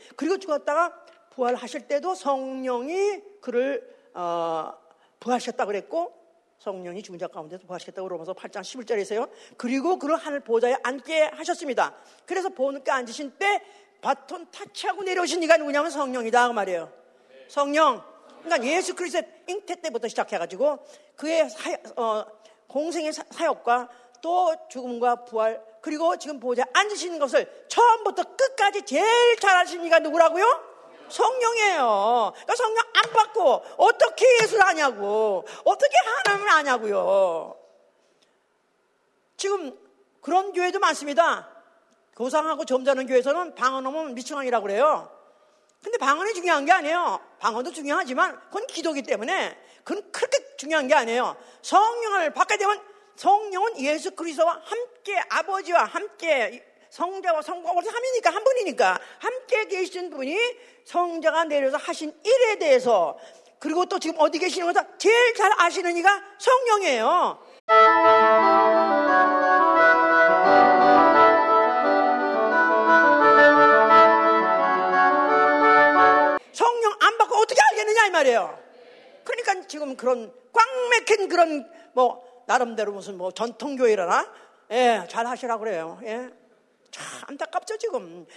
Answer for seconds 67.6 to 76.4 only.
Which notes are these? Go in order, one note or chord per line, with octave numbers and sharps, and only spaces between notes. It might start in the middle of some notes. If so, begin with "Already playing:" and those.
A4 E5
E4
A4 E5
A3
E4 G4
A3
E4 G4
D4
F#4 C#5
D4
F#4 C#5
E4
B4 E5
E4
B4 E5
F#3
B3 D4 G4
F#3
B3 D4 G4
E4
A4 E5
E4
A4 E5
B3
D4 G4
B3
D4 G4
A3
E4 B4
A3
E4 B4
D4
A4 D5
D4
A4 D5
A3
E4 A4 E5
A3
E4 A4 E5
F#3
C#4 F#4 C#5
F#3
C#4 F#4 C#5
D4
A4 D5 F#5
D4
A4 D5 F#5
D4
F#4 A4 C#5
D4